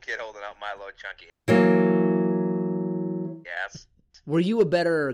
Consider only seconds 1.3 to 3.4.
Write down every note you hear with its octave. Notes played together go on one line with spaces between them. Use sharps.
E3 F#3 A#3